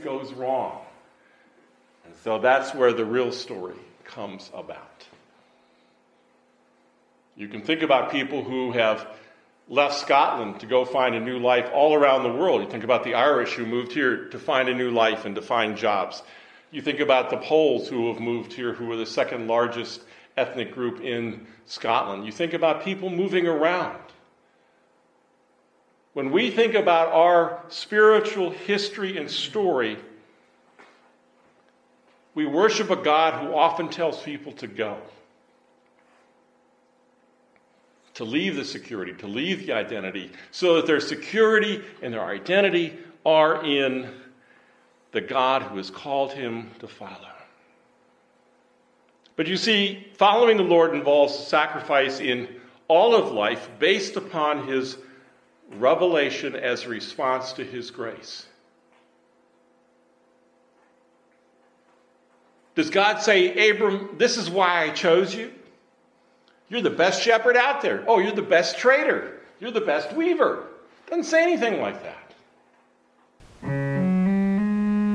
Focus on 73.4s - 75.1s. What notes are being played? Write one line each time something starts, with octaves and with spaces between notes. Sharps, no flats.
C#3
F#3
G3
G#3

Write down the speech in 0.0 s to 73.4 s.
goes wrong. And so that's where the real story comes about. You can think about people who have left Scotland to go find a new life all around the world. You think about the Irish who moved here to find a new life and to find jobs. You think about the Poles who have moved here, who are the second largest ethnic group in Scotland. You think about people moving around. When we think about our spiritual history and story, we worship a God who often tells people to go to leave the security, to leave the identity, so that their security and their identity are in the God who has called him to follow. But you see, following the Lord involves a sacrifice in all of life based upon his revelation as a response to his grace. Does God say, Abram, this is why I chose you? You're the best shepherd out there. Oh, you're the best trader. You're the best weaver. Doesn't say anything like that.